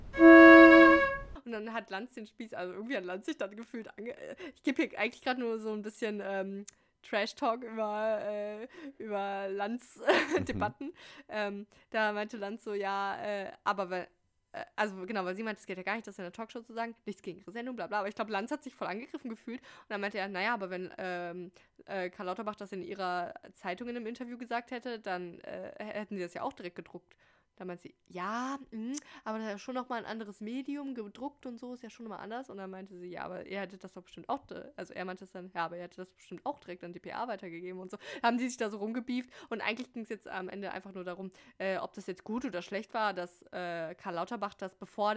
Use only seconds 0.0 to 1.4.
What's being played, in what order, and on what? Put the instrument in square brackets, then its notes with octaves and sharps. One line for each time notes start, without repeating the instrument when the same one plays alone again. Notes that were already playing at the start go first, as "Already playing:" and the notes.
[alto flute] E4 [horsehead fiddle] C#5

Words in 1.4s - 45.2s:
Und dann hat Lanz den Spieß, also irgendwie hat Lanz sich dann gefühlt ange... äh, Ich gebe hier eigentlich gerade nur so ein bisschen ähm, Trash-Talk über, äh, über Lanz-Debatten. Ähm, da meinte Lanz so, ja, äh, aber weil... äh, Also genau, weil sie meinte, es geht ja gar nicht, das in der Talkshow zu sagen, nichts gegen ihre Sendung, bla bla. Aber ich glaube, Lanz hat sich voll angegriffen gefühlt. Und dann meinte er, naja, aber wenn ähm, äh, Karl Lauterbach das in ihrer Zeitung in einem Interview gesagt hätte, dann äh, hätten sie das ja auch direkt gedruckt. Da meinte sie, ja, mh, aber das ist ja schon nochmal ein anderes Medium, gedruckt und so ist ja schon nochmal anders. Und dann meinte sie, ja, aber er hätte das doch bestimmt auch, also er meinte es dann, ja, aber er hätte das bestimmt auch direkt an DPA weitergegeben und so. Haben die sich da so rumgebieft und eigentlich ging es jetzt am Ende einfach nur darum, äh, ob das jetzt gut oder schlecht war, dass äh, Karl Lauterbach das bevor